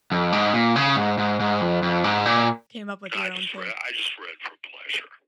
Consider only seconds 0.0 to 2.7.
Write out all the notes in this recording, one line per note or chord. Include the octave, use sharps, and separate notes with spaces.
F2
G#2
A#2
C#3
G#2
G#2
G#2
F2
F2
G#2
A#2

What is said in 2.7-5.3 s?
came up with your I own just read. I just read for pleasure.